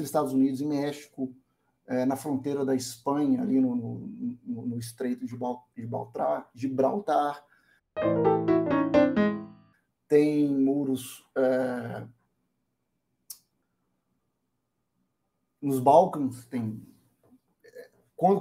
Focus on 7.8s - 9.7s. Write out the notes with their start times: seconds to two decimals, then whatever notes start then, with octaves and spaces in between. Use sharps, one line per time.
7.97 D#5
8.02 A2 E3 C5 D5
8.16 A#4
8.25 G4 A4
8.48 E4 F#4
8.66 D4
8.71 C#4 D#4
8.94 C4 D4
9.16 G#3